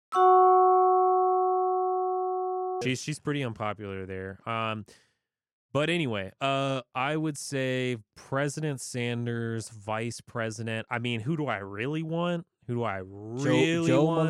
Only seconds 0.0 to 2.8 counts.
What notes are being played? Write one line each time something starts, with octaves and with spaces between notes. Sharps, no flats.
F#4 F#5 C#6 E6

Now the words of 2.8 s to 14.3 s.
she's she's pretty unpopular there. Um, but anyway, uh, I would say President Sanders, Vice President. I mean, who do I really want? Who do I Joe, really Joe want?